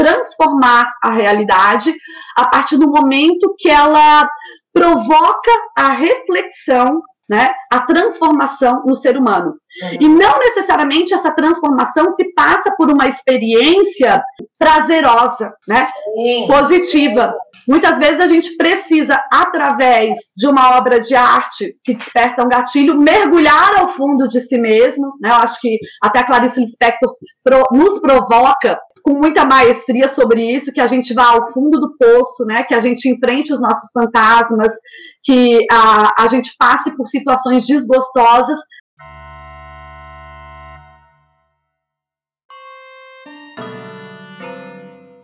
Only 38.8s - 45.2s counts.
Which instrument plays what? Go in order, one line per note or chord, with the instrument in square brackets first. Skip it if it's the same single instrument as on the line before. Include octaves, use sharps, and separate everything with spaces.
[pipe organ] D2 E5 F#5 A#5 C6
[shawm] C5 [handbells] C#6
[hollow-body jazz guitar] D4 [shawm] A#5
[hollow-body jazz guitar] G2 D3 F#3 [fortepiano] B2 A3 [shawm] D4 [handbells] E5 D#6
[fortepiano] F3 [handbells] C4 B4 A#5